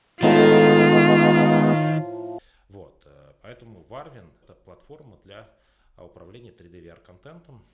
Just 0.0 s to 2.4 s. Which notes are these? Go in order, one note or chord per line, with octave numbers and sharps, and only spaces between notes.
A2 D#3 F3 G#3 B3 F4 A#5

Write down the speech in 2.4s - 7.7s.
Вот, э, поэтому Warwin– это платформа для а управление 3D VR контентом.